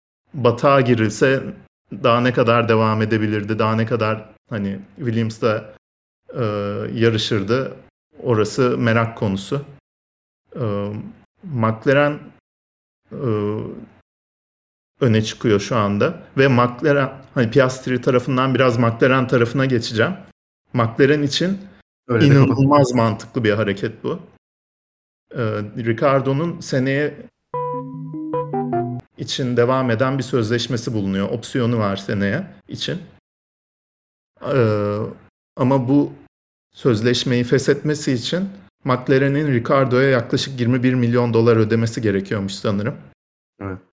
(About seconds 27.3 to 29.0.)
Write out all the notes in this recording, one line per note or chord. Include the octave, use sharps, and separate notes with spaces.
D3 B4 B5
C4
D#3
D#4
D3 B4 B5
B3 G4 G5
B2 F4 F5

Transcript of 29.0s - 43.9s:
için devam eden bir sözleşmesi bulunuyor. Opsiyonu var seneye için. Ee, ama bu sözleşmeyi feshetmesi için McLaren'in Ricardo'ya yaklaşık 21 milyon dolar ödemesi gerekiyormuş sanırım. Evet.